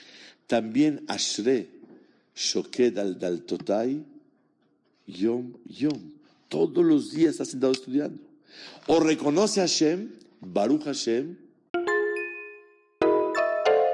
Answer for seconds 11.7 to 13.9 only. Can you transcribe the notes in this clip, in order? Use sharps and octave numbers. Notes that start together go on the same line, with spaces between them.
F4
G#4 C6 A6
D#7
E4 F#4 G#4 A#4 D#5 B5
D#5 E5 C#6 E6 A6
A4 C5 D5 D#5 F5 F#5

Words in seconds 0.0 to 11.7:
también ashre shoked al daltotai yom yom. Todos los días está sentado estudiando. O reconoce a Hashem, Baruch Hashem,